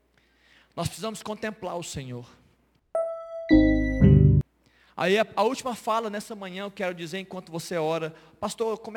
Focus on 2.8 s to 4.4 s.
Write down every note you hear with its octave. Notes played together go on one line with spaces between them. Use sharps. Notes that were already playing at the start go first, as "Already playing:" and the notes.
E5
G#1 C4 D#4 B6
C#2 G2 B2 D3 G3